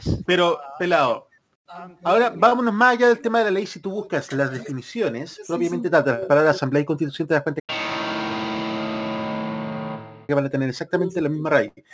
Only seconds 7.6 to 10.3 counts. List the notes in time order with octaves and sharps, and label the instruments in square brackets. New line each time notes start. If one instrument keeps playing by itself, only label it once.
[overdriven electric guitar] A2 D#3